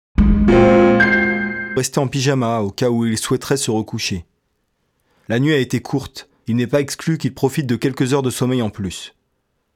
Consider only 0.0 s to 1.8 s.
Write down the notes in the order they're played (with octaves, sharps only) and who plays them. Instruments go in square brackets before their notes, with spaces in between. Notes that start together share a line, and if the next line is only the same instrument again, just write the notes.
[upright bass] G#3
[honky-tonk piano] A#2 C4
G6 C7